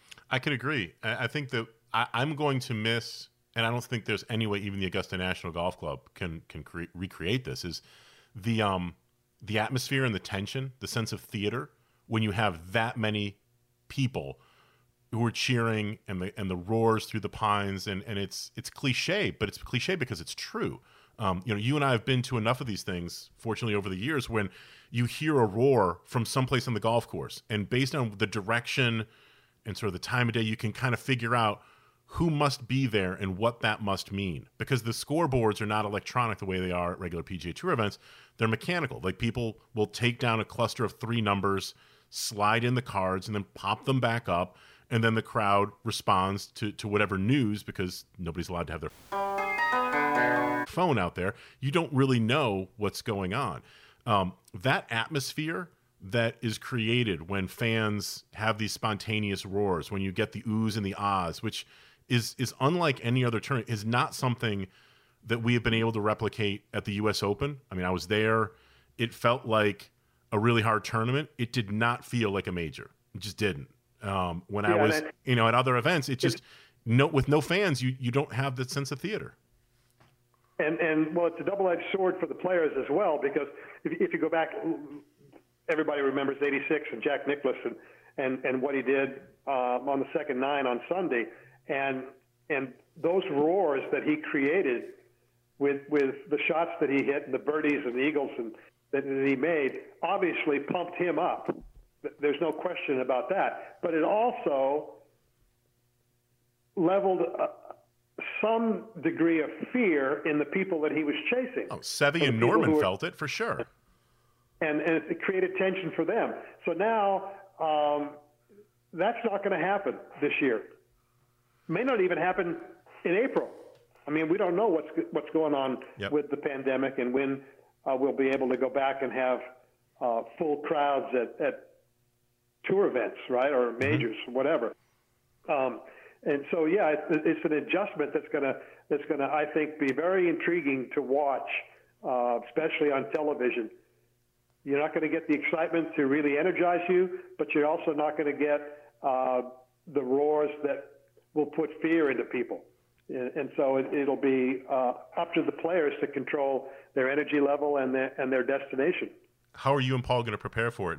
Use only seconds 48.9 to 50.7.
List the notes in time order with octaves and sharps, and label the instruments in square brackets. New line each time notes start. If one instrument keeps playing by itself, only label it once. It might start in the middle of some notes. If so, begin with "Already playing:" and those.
[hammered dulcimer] G3
G#4
A#5
B3
D3
B2
C#6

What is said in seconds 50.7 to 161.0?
phone out there. You don't really know what's going on. Um, that atmosphere that is created when fans have these spontaneous roars, when you get the oohs and the ahs, which is is unlike any other tournament, is not something that we have been able to replicate at the U.S. Open. I mean, I was there; it felt like a really hard tournament. It did not feel like a major. It just didn't. Um, when yeah, I was, you know, at other events, it just no with no fans, you you don't have the sense of theater. And and well, it's a double-edged sword for the players as well because if, if you go back, everybody remembers '86 and Jack Nicklaus and and and what he did um, on the second nine on Sunday, and and those roars that he created with with the shots that he hit and the birdies and the eagles and that he made obviously pumped him up there's no question about that. But it also leveled uh, some degree of fear in the people that he was chasing. Oh, Seve and Norman were, felt it for sure. And, and it created tension for them. So now um, that's not going to happen this year. May not even happen in April. I mean, we don't know what's what's going on yep. with the pandemic and when uh, we'll be able to go back and have uh, full crowds at, at tour events, right, or mm-hmm. majors, mm-hmm. whatever. Um, and so, yeah, it's, it's an adjustment that's gonna that's gonna, I think, be very intriguing to watch, uh, especially on television. You're not going to get the excitement to really energize you, but you're also not going to get uh, the roars that will put fear into people. And so it, will be uh, up to the players to control their energy level and their, and their destination how are you and Paul going to prepare for it?